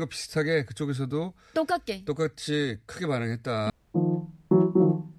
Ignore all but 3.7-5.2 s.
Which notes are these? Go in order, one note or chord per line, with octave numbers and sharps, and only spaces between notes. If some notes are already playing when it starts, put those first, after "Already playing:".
D#3 F3
E3 F#3
F#3
D#3 F3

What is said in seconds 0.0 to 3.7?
거 비슷하게 그쪽에서도 똑같게. 똑같이 크게 반응했다.